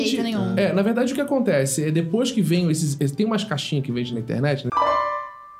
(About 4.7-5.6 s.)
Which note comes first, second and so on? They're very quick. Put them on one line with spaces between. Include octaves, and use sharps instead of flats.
D6 B5 D5 C6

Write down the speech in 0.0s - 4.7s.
jeito nenhum. É, na verdade, o que acontece é depois que vem esses. Tem umas caixinhas que vende na internet, né?